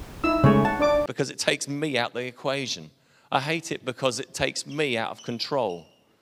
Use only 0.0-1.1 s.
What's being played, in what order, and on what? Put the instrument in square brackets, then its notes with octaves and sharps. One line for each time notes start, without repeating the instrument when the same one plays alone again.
[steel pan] D#4 E4 E6
[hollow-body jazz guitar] C#3 G#3 A3 [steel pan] C#5
[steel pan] F#5 [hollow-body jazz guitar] A5
[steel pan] D4 D5 D6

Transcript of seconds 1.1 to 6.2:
because it takes me out the equation. I hate it because it takes me out of control.